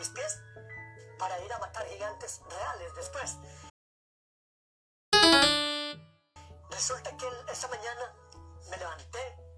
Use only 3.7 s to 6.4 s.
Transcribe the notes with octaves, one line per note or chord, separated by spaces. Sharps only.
G#4
E4
C#4
D4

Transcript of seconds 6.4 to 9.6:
Resulta que esa mañana me levanté